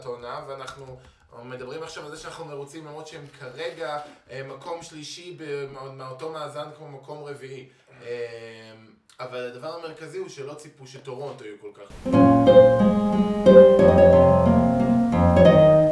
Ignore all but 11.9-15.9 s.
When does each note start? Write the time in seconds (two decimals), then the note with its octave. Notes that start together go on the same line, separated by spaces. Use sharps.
12.05 C4
12.13 A#2 C#4
12.46 A#2 C5
12.79 G#3
13.12 G#3
13.46 G3 C5
13.79 F2 C#5
13.88 D#5
13.98 C#5
14.13 C3
14.46 A#3
14.80 A#3
15.12 F2
15.36 C#5
15.45 D#3 D#5